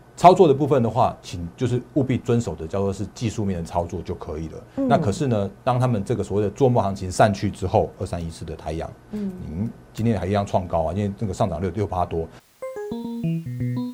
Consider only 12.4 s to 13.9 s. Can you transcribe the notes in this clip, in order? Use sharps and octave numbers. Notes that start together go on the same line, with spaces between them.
C5
G#4
A#3
A#3
E3
B2
B2
B3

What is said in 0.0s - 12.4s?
操作的部分的话，请就是务必遵守的叫做是技术面的操作就可以了。那可是呢，当他们这个所谓的做梦行情散去之后，二三一四的太阳，嗯，今天还一样创高啊，因为这个上涨六六八多。